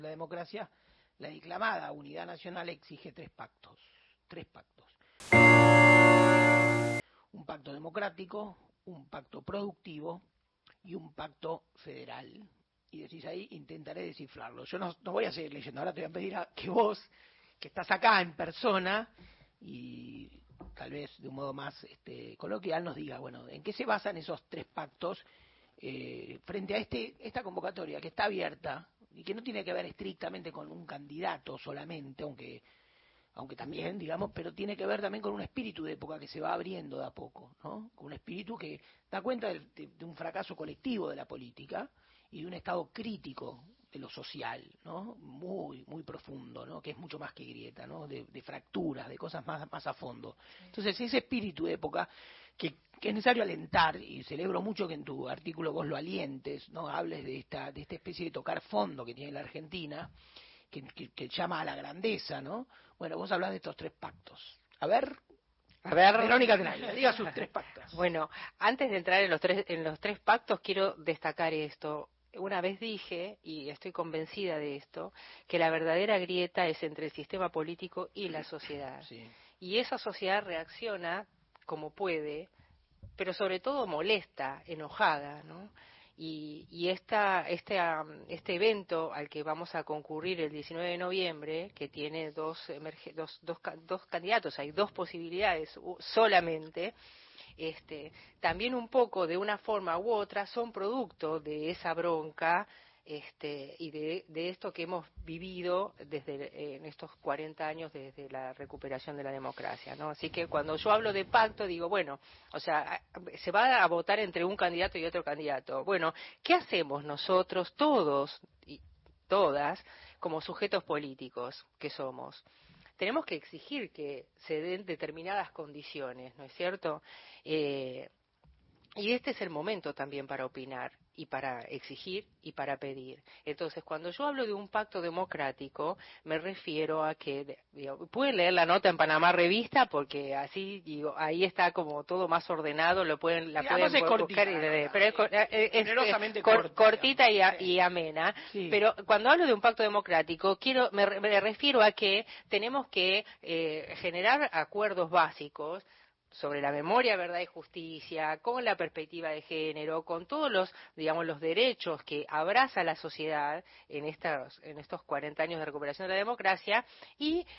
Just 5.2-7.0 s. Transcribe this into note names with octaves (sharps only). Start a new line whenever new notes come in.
A#2 F#3 D4 C#5 C7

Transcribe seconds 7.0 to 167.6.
Un pacto democrático, un pacto productivo y un pacto federal. Y decís ahí, intentaré descifrarlo. Yo no, no voy a seguir leyendo, ahora te voy a pedir a que vos, que estás acá en persona, y tal vez de un modo más este, coloquial nos diga, bueno, ¿en qué se basan esos tres pactos eh, frente a este esta convocatoria que está abierta y que no tiene que ver estrictamente con un candidato solamente, aunque aunque también, digamos, pero tiene que ver también con un espíritu de época que se va abriendo de a poco, ¿no? Con un espíritu que da cuenta de, de- de un fracaso colectivo de la política y de un estado crítico de lo social, ¿no? Muy, muy profundo, ¿no? Que es mucho más que grieta, ¿no? De, de fracturas, de cosas más, más a fondo. Entonces, ese espíritu de época que, que es necesario alentar, y celebro mucho que en tu artículo vos lo alientes, ¿no? Hables de esta, de esta especie de tocar fondo que tiene la Argentina, que, que- que llama a la grandeza, ¿no? Bueno, vos hablas de estos tres pactos. A ver, A ver, Verónica Tenaglia, diga sus tres pactos. Bueno, antes de entrar en los tres en los tres pactos quiero destacar esto. Una vez dije y estoy convencida de esto que la verdadera grieta es entre el sistema político y la sociedad. Y esa sociedad reacciona como puede, pero sobre todo molesta, enojada, ¿no? Y, y esta, este, este evento al que vamos a concurrir el 19 de noviembre, que tiene dos, dos, dos, dos candidatos, hay dos posibilidades solamente, este, también un poco de una forma u otra son producto de esa bronca este, y de, esto que hemos vivido desde en estos 40 años desde la recuperación de la democracia, ¿no? Así que cuando yo hablo de pacto digo, bueno, o sea, se va a votar entre un candidato y otro candidato. Bueno, ¿qué hacemos nosotros todos y todas como sujetos políticos que somos? Tenemos que exigir que se den determinadas condiciones, ¿no es cierto? Eh, y este es el momento también para opinar y para exigir y para pedir. Entonces, cuando yo hablo de un pacto democrático, me refiero a que, digo, pueden leer la nota en Panamá Revista porque así, digo, ahí está como todo más ordenado, lo pueden, la pueden es cortita, buscar y. Pero es, eh, eh, es, Generosamente eh, cor- cortita y, a- y amena. Pero cuando hablo de un pacto democrático, quiero, me, me refiero a que tenemos que eh, generar acuerdos básicos sobre la memoria, verdad y justicia, con la perspectiva de género, con todos los, digamos, los derechos que abraza la sociedad en estos, en estos 40 años de recuperación de la democracia y,